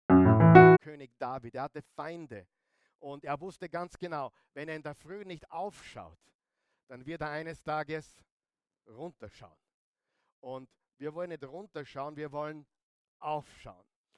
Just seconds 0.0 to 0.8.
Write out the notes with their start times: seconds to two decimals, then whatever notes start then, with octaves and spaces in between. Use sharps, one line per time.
0.10 F#2
0.25 A2
0.40 E3
0.55 F#4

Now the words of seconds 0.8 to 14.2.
König David. Er hatte Feinde. Und er wusste ganz genau, wenn er in der Früh nicht aufschaut, dann wird er eines Tages runterschauen. Und wir wollen nicht runterschauen, wir wollen aufschauen.